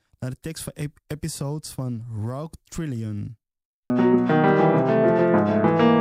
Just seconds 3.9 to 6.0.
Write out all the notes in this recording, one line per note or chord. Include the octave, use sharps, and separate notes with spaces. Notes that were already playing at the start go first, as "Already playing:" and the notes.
Already playing: B2
F#3
F#3
D#3
G3
E3
C3
A3
F3
F3
G#2
A3
E3
A#3